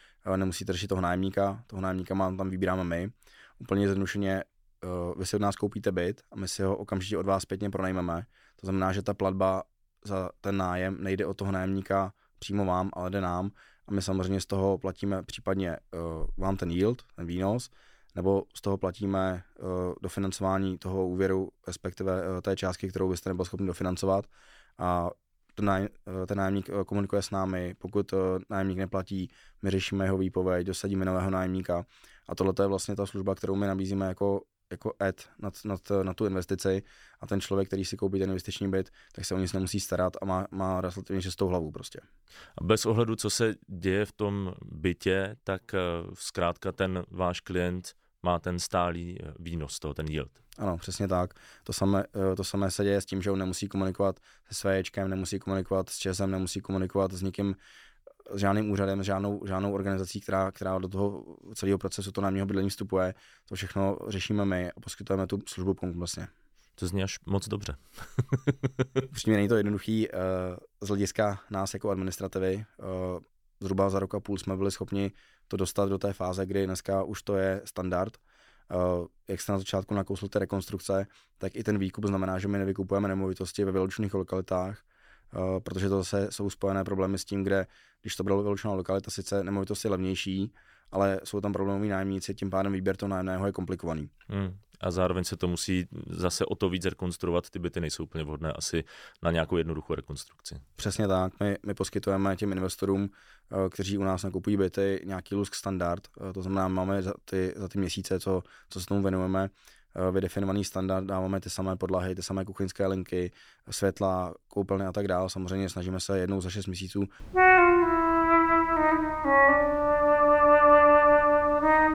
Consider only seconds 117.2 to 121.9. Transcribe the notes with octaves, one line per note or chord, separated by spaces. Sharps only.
F#4
F4
E4
D#4
E4
D#4
C#4
D4
D#4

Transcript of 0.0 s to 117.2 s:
nemusíte řešit toho nájemníka, toho nájemníka mám, tam vybíráme my. Úplně zjednodušeně vy si od nás koupíte byt a my si ho okamžitě od vás zpětně pronajmeme. To znamená, že ta platba za ten nájem nejde od toho nájemníka přímo vám, ale jde nám. A my samozřejmě z toho platíme případně uh, vám ten yield, ten výnos, nebo z toho platíme uh, dofinancování toho úvěru, respektive uh, té částky, kterou byste nebyl schopni dofinancovat. A ten, náj, ten nájemník komunikuje s námi, pokud nájemník neplatí, my řešíme jeho výpověď, dosadíme nového nájemníka. A tohle je vlastně ta služba, kterou my nabízíme jako jako ad nad, nad, na tu investici a ten člověk, který si koupí ten investiční byt, tak se o nic nemusí starat a má, má relativně čistou hlavu prostě. A bez ohledu, co se děje v tom bytě, tak uh, zkrátka ten váš klient má ten stálý eh, výnos, toho, ten yield. Ano, přesně tak. To samé, eh, to samé se děje s tím, že on nemusí komunikovat se svéčkem, nemusí komunikovat s ČESem, nemusí komunikovat s nikým s žádným úřadem, s žádnou, žádnou organizací, která, která do toho celého procesu to nájemního bydlení vstupuje. To všechno řešíme my a poskytujeme tu službu komplexně. To zní až moc dobře. Přímě není to jednoduchý uh, z hlediska nás jako administrativy. Uh, zhruba za rok a půl jsme byli schopni to dostat do té fáze, kdy dneska už to je standard. Uh, jak jste na začátku nakousl té rekonstrukce, tak i ten výkup znamená, že my nevykupujeme nemovitosti ve vyloučených lokalitách, protože to zase jsou spojené problémy s tím, kde když to byla vyloučená lokalita, sice nemovitost je levnější, ale jsou tam problémoví nájemníci, tím pádem výběr toho nájemného je komplikovaný. Hmm. A zároveň se to musí zase o to víc rekonstruovat, ty byty nejsou úplně vhodné asi na nějakou jednoduchou rekonstrukci. Přesně tak, my, my poskytujeme těm investorům, eh, kteří u nás nakupují byty, nějaký lusk standard, eh, to znamená, máme za ty, za ty měsíce, co, co se tomu věnujeme, Eh, vydefinovaný standard, dáváme ty samé podlahy, ty samé kuchyňské linky, světla, koupelny a tak dále. Samozřejmě snažíme se jednou za 6 měsíců